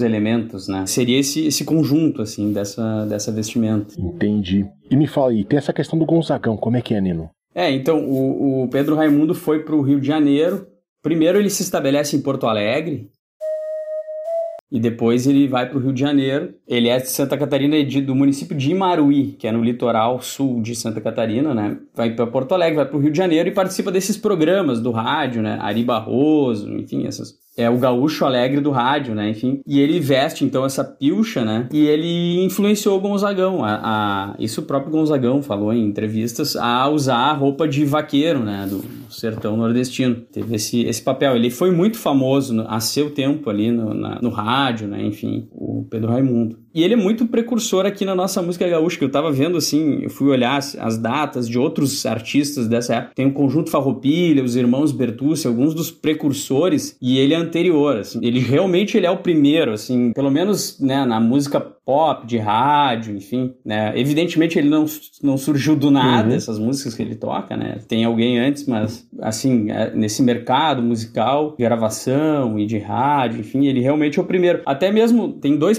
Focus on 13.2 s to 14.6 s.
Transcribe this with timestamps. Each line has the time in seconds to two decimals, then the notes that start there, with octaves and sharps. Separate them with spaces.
13.41 D#5
14.25 E5